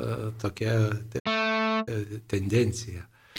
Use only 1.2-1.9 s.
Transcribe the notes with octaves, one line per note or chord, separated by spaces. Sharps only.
A3